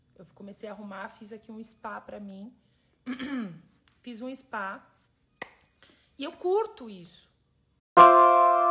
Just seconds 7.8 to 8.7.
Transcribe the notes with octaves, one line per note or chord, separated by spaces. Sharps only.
F4 C5 E5 D6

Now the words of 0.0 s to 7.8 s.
Eu comecei a arrumar, fiz aqui um spa para mim, fiz um spa e eu curto isso.